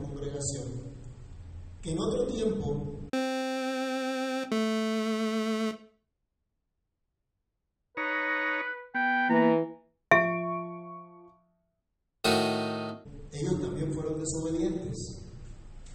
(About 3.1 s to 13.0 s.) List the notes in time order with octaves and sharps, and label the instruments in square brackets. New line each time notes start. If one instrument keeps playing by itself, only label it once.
[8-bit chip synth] C4
A3
[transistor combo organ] D#4 C#5 A#5 [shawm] B4
[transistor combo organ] B3 [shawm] G5
[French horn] E3 [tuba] A#3 [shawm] A#5
[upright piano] F3 C#6 D7 [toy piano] E5
[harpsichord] A2 D#3 D#4 F#4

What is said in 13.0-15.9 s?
ellos también fueron desobedientes,